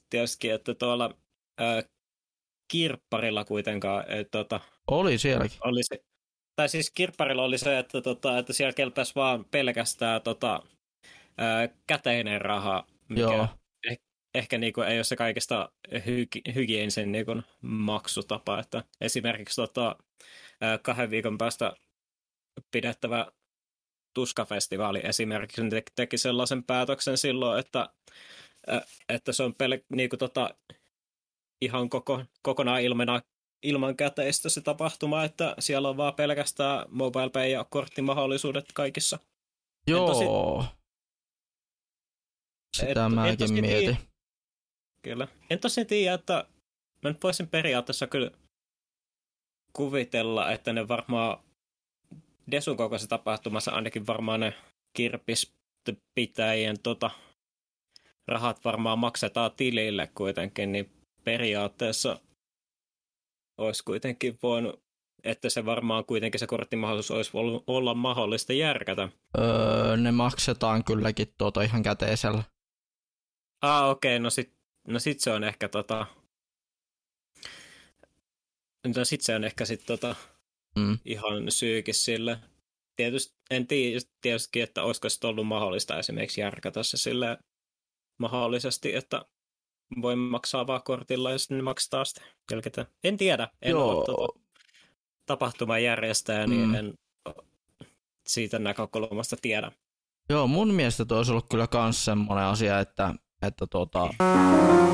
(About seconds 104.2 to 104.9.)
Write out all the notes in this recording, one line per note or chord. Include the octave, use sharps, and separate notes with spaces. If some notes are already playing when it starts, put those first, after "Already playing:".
Already playing: F#3
F#2 C#4
D#4
F3
F4